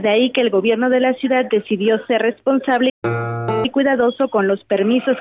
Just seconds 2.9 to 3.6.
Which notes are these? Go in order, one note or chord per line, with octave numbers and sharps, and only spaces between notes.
A#2
A3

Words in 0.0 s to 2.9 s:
de ahí que el gobierno de la ciudad decidió ser responsable